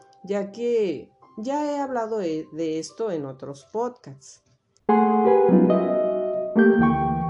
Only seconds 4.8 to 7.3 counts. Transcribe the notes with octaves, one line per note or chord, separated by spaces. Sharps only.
A3 G#4 F#5 G#5 C6
G4 A#4 B4 G#5
F#3 G3 B3 C#4 D#4 F4
F#4 D#5 E5
A3 A#3 G4 G6
D2 E3 G5 C#6